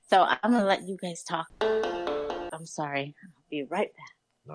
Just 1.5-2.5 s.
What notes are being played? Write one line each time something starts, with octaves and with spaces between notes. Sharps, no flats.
A3
F3
D3
F3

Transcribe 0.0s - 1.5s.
So I'm gonna let you guys talk.